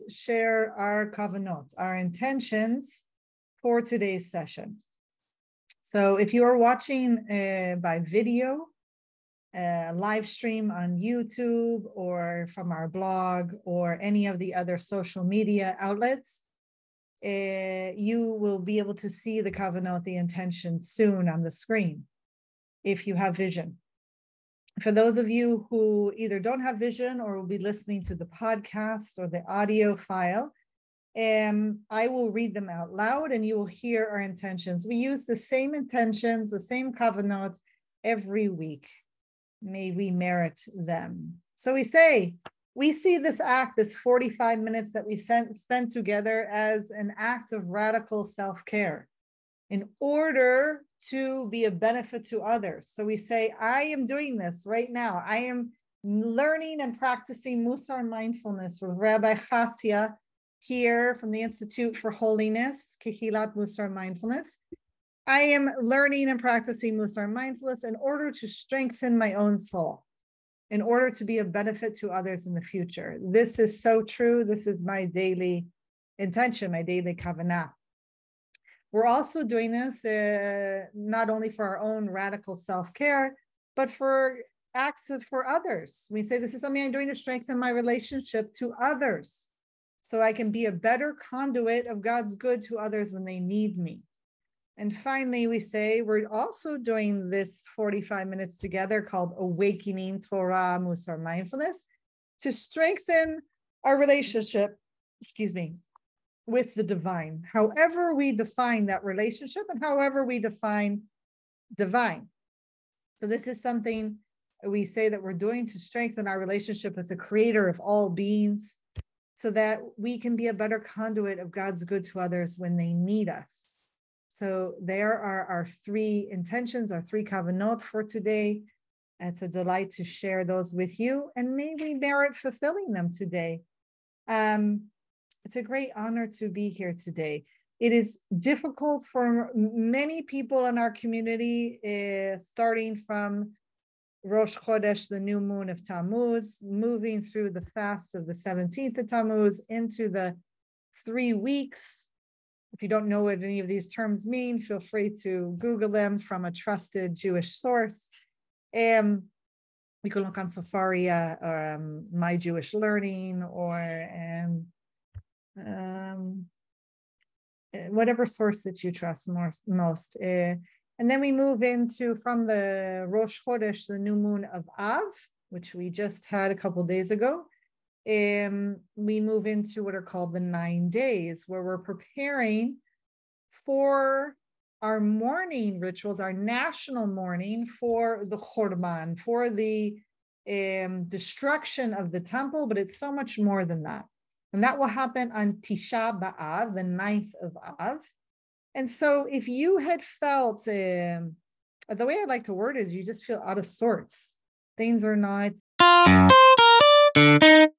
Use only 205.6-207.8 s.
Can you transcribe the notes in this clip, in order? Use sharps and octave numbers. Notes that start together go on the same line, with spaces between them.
F4
F#2
C5
A#4
D5
D3
D#4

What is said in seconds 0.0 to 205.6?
share our kavanot, our intentions for today's session. So, if you are watching uh, by video, uh, live stream on YouTube or from our blog or any of the other social media outlets, uh, you will be able to see the kavanot, the intention soon on the screen if you have vision. For those of you who either don't have vision or will be listening to the podcast or the audio file, um, I will read them out loud and you will hear our intentions. We use the same intentions, the same kavanot every week. May we merit them. So we say, we see this act, this 45 minutes that we sent, spent together, as an act of radical self care in order to be a benefit to others. So we say, I am doing this right now. I am learning and practicing Musar mindfulness with Rabbi Chasia here from the Institute for Holiness, Kehilat Mussar Mindfulness. I am learning and practicing Musar mindfulness in order to strengthen my own soul in order to be a benefit to others in the future. This is so true. This is my daily intention, my daily kavanah. We're also doing this uh, not only for our own radical self care, but for acts of, for others. We say this is something I'm doing to strengthen my relationship to others so I can be a better conduit of God's good to others when they need me. And finally, we say we're also doing this 45 minutes together called Awakening Torah Musar Mindfulness to strengthen our relationship, excuse me, with the divine, however we define that relationship and however we define divine. So, this is something we say that we're doing to strengthen our relationship with the creator of all beings so that we can be a better conduit of God's good to others when they need us. So there are our three intentions, our three kavanot for today. It's a delight to share those with you, and may we merit fulfilling them today. Um, it's a great honor to be here today. It is difficult for many people in our community, uh, starting from Rosh Chodesh, the new moon of Tammuz, moving through the fast of the 17th of Tammuz into the three weeks if you don't know what any of these terms mean, feel free to Google them from a trusted Jewish source. Um, we can look on Sefaria or um, My Jewish Learning or um, um, whatever source that you trust more, most. Uh, and then we move into from the Rosh Chodesh, the new moon of Av, which we just had a couple days ago, um, we move into what are called the nine days, where we're preparing for our morning rituals, our national mourning for the Churban, for the um, destruction of the temple, but it's so much more than that. And that will happen on Tisha B'Av, the ninth of Av. And so if you had felt, um, the way I like to word is you just feel out of sorts. Things are not